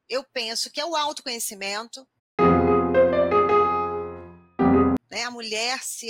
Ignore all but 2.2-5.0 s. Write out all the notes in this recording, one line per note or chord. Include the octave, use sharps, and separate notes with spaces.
F2 C3 F3 B3 G#4
G#4
C5
D5
G#4
G#4
F2 C3 G3 B3 G4
G#4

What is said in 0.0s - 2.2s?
eu penso que é o autoconhecimento,